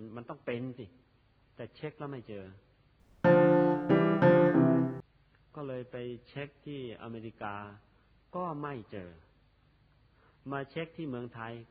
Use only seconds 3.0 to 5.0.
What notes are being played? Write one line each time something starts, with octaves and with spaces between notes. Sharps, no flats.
D3 F3
E3 G3
D3 F3
C3 E3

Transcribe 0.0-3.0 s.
มันต้องเป็นสิแต่เช็คแล้วไม่เจอ